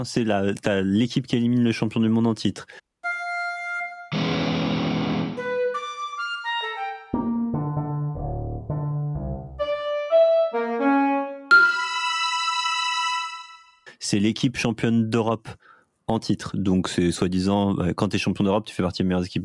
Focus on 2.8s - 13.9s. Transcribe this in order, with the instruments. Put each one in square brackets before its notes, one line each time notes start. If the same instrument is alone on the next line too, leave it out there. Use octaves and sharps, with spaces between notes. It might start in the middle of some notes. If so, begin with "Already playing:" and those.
[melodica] F5
[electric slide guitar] E3 G#3 B3 C#4
[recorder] B4
D6
F6
A#5
A4
G5
[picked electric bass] A#3
D3
D3
D1
D3
C2
[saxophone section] D5
E5
A#3
C#4
[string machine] B5 E6 [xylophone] F6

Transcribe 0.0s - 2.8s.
C'est l'équipe qui élimine le champion du monde en titre.